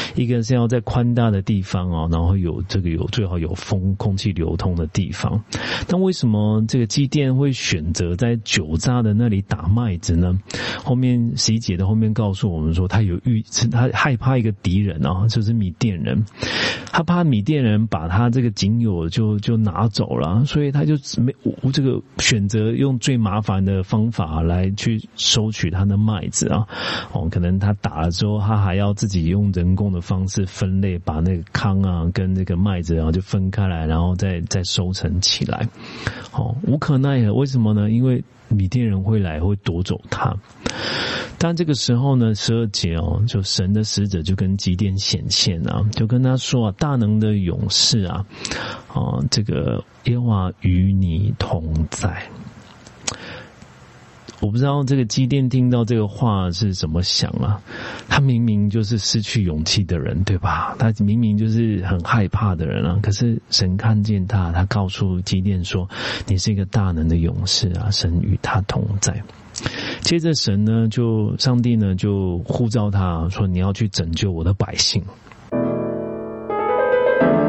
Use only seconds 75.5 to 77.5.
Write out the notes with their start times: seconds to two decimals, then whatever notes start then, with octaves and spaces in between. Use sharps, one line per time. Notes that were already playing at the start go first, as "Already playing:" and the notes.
75.52 E2 B2 A3 E4 D5
76.50 G#4
76.59 A4
76.68 B4
76.78 C5
76.92 B4
77.06 C5
77.20 E2 D3 F3 A3 E5